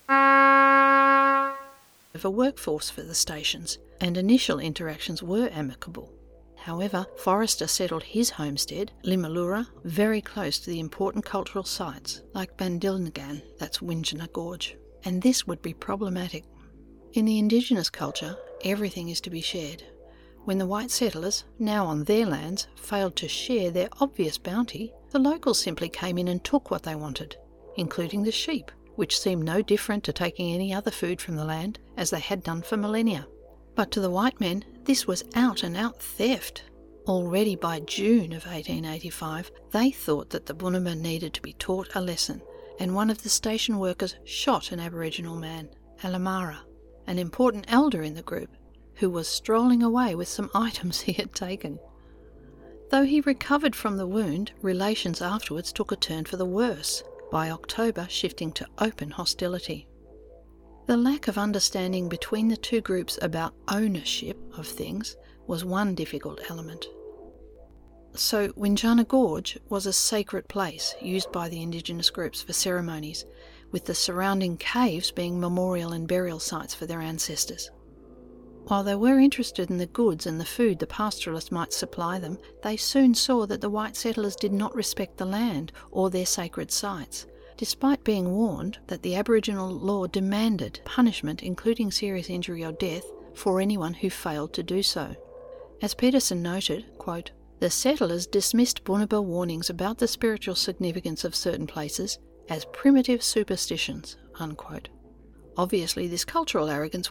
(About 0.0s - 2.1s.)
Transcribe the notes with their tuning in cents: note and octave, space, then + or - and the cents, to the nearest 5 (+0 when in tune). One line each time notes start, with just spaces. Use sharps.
C#4 -25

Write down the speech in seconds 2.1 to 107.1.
of a workforce for the stations, and initial interactions were amicable. However, Forrester settled his homestead, Limulura, very close to the important cultural sites like Bandilnagan, that's Windjana Gorge, and this would be problematic. In the indigenous culture, everything is to be shared, When the white settlers, now on their lands, failed to share their obvious bounty, the locals simply came in and took what they wanted, including the sheep, which seemed no different to taking any other food from the land, as they had done for millennia. But to the white men, this was out and out theft. Already by June of 1885, they thought that the Bunuba needed to be taught a lesson, and one of the station workers shot an Aboriginal man, Ellemarra, an important elder in the group, who was strolling away with some items he had taken. Though he recovered from the wound, relations afterwards took a turn for the worse, by October shifting to open hostility. The lack of understanding between the two groups about ownership of things was one difficult element. So, Windjana Gorge was a sacred place used by the Indigenous groups for ceremonies, with the surrounding caves being memorial and burial sites for their ancestors. While they were interested in the goods and the food the pastoralists might supply them, they soon saw that the white settlers did not respect the land or their sacred sites, despite being warned that the Aboriginal law demanded punishment, including serious injury or death, for anyone who failed to do so. As Pedersen noted, quote, the settlers dismissed Bunuba warnings about the spiritual significance of certain places as primitive superstitions. Unquote. Obviously, this cultural arrogance